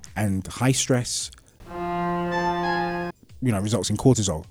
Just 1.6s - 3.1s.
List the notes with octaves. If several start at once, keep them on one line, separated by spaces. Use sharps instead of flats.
F3
F3 A5
G#5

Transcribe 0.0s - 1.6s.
and high stress,